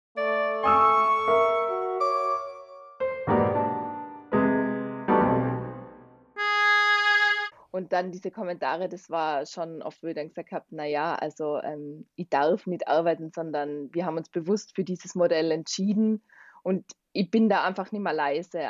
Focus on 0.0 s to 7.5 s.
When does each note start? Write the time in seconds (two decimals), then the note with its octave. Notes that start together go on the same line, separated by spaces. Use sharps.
0.17 A3 D5
0.64 G#5 C#6 D#6 E6
1.28 A#4 E5
1.69 F#4
2.00 C#5 D6
3.00 C5
3.27 G#2 B2 A#3 B3 G4 D5
3.55 D4
4.32 C3 G#3 B4
5.08 G3 A3 B3 D4 D#4 F#4
5.21 B1 C4
6.38 G#4